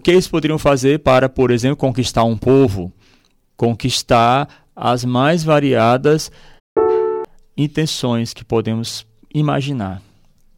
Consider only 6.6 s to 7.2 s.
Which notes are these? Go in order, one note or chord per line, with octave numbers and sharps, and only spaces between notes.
F#4 A4